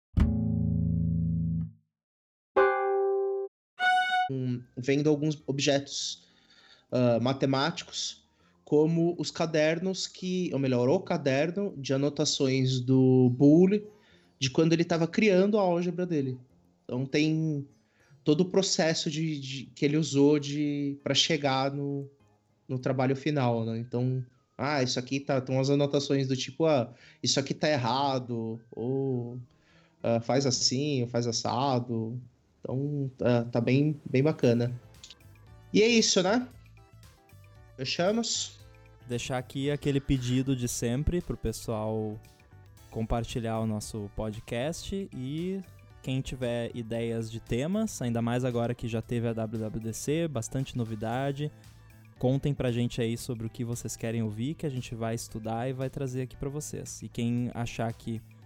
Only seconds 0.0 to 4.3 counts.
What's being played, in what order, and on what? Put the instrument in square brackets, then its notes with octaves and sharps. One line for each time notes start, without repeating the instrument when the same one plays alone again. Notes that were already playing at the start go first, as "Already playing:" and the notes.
[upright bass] E2 A2
[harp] G4 C5 G#5 C6 D6 F#6
[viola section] F#5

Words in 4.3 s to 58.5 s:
vendo alguns objetos uh, matemáticos, como os cadernos que, ou melhor, o caderno de anotações do Bull de quando ele estava criando a álgebra dele. Então tem todo o processo de, de que ele usou de para chegar no, no trabalho final, né? Então, ah, isso aqui tá, tem umas anotações do tipo, ah, isso aqui tá errado, ou uh, faz assim, ou faz assado. Então, tá, tá bem, bem bacana. E é isso, né? Fechamos? Deixar aqui aquele pedido de sempre pro pessoal compartilhar o nosso podcast e quem tiver ideias de temas, ainda mais agora que já teve a WWDC, bastante novidade, contem pra gente aí sobre o que vocês querem ouvir, que a gente vai estudar e vai trazer aqui para vocês. E quem achar que